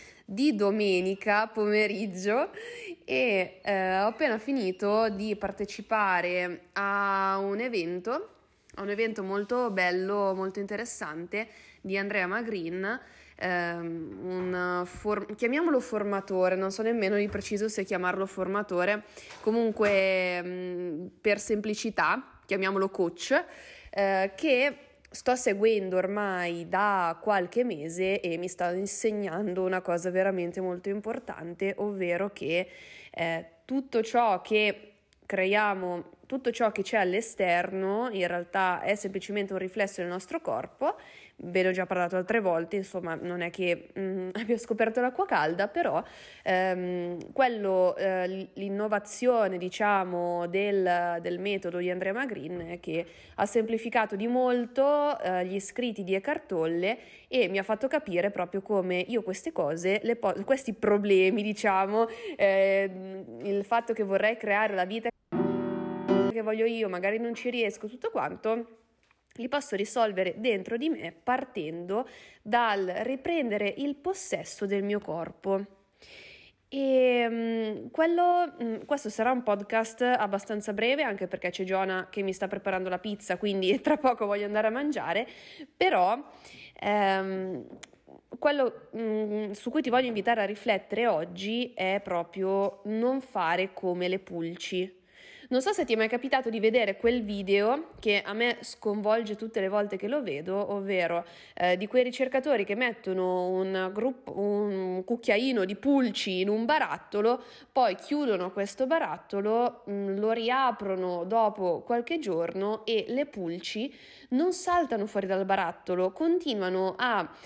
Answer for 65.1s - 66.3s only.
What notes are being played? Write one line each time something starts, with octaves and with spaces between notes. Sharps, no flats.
E2 B2 G3
B2 G3